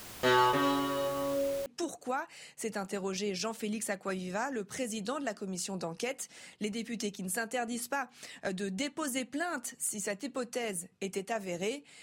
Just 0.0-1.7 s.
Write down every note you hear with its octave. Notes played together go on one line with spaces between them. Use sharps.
B2
C#3